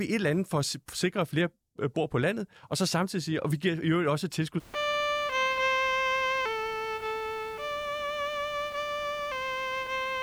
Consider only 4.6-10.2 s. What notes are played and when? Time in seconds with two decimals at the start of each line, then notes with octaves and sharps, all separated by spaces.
4.74 D5
5.32 C5
5.60 C5
6.46 A4
7.03 A4
7.60 D5
8.75 D5
9.32 C5
9.89 C5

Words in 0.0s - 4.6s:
vi et eller andet for at sikre, flere øh, bor på landet, og så samtidig sige, og vi giver jo også et tilskud,